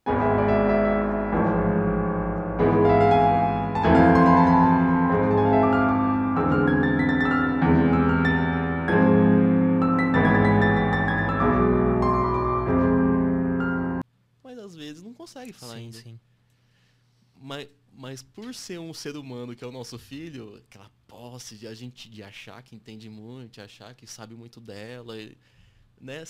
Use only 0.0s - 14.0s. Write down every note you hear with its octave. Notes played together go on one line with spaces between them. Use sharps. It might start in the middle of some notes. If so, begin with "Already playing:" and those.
G#1 G#2 G#3 B3 G#5
E5
D5
E5
E5
E5
A1 G#2 F3
G#2 E3 G#3 B3
F5
E5
F5
G#5
A5
F2 E3 A3 C4 G#5
F5
C6
B5
A5
B5
A5
G#2 G#3 C4
A5
G#5
F5
E5
D6
F6
D6
E2 D3 G#3 C4 E6
F6
G#6
A6
B6
A6
A6
E6
F6
E2 C3 G#3
E6
F6
A6
G#2 F3 G#3 C4 G#6
E6
B6
A1 G#2 E3 B3 A6
G#6
A6
B6
A6
A6
A6
G#6
A6
E6
B1 B2 G#3 D6
C6
D6
B5
D6
F2 C3 G#3 C4
F6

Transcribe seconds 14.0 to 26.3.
mas às vezes não consegue falar sim, ainda. Sim. Mas, mas por ser um ser humano que é o nosso filho, aquela posse de a gente de achar que entende muito, de achar que sabe muito dela, né?